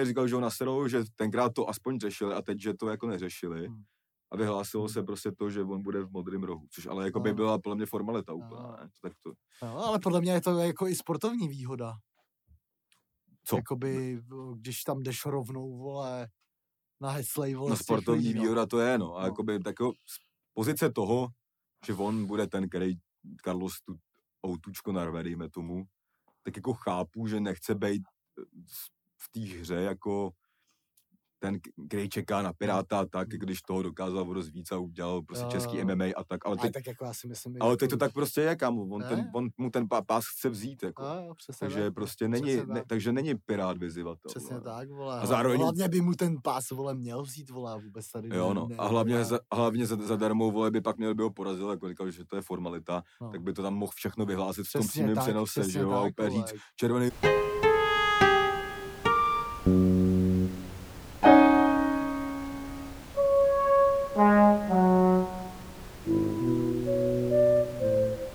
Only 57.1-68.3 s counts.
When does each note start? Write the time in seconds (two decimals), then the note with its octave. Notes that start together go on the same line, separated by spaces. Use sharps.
57.23 G#4 C5 D#5
57.63 G#4 A4
58.21 G4
59.05 A#4 D6
59.66 F#2
61.23 C#4 D#4 D#5 F#5 G#5
63.17 C#5
64.16 G#3
64.69 F#3
66.06 G#1 E4
66.41 B2
66.86 C#5
67.30 D5
67.80 A2 C5